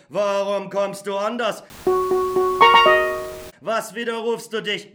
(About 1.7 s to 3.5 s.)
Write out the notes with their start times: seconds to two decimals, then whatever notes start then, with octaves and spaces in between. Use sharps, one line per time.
1.87 F#4
2.11 F#4
2.36 F#4
2.61 A#4 A#5 C#6
2.74 A#5 C#6
2.86 F#4 D#5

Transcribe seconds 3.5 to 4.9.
Was widerrufst du dich?